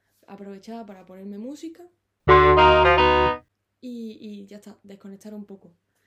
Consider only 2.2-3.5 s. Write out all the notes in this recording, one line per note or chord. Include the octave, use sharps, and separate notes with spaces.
D2 D3 F#4 C6
A#3 D#4
F3
B3 D#4